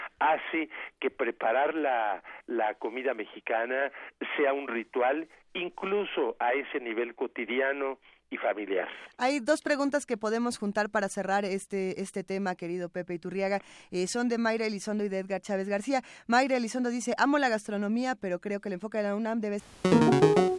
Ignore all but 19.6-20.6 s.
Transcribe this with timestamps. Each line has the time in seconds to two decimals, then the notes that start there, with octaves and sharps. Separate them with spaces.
19.85 F#3
19.92 E3 A#3
20.01 D#3
20.06 F#4
20.12 C#3
20.22 D#3 G#4
20.36 F#3 F#4